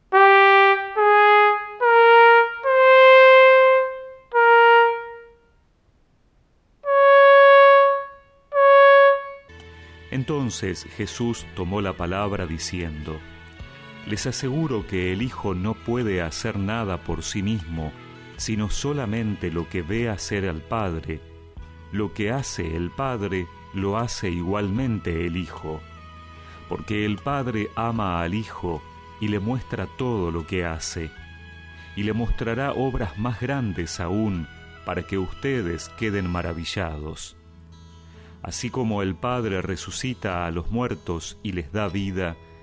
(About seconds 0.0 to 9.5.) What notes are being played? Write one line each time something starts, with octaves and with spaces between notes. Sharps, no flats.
G4
G#4
A#4
C5
A#4
C#5
C#5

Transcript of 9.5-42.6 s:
Entonces Jesús tomó la palabra diciendo, Les aseguro que el Hijo no puede hacer nada por sí mismo, sino solamente lo que ve hacer al Padre. Lo que hace el Padre lo hace igualmente el Hijo, porque el Padre ama al Hijo y le muestra todo lo que hace, y le mostrará obras más grandes aún para que ustedes queden maravillados. Así como el Padre resucita a los muertos y les da vida,